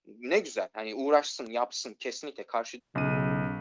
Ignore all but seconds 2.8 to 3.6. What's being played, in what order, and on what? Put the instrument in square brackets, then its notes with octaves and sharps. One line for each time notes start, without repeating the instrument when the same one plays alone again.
[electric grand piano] B1 D#7 [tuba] C#3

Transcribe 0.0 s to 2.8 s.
ne güzel. Hani uğraşsın, yapsın. Kesinlikle karşı